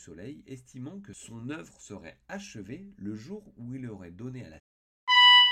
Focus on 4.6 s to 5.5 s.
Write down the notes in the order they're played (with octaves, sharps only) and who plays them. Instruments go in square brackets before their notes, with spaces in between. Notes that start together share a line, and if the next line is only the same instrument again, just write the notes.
[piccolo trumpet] B5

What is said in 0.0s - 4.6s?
soleil, estimant que son œuvre serait achevée le jour où il aurait donné à la